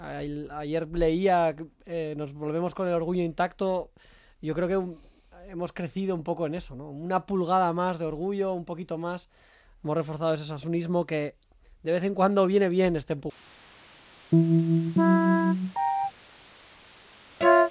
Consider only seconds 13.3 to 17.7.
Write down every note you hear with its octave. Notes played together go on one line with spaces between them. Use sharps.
E3 E4
F#3 E4
G5 A#5
F4 C#5 E5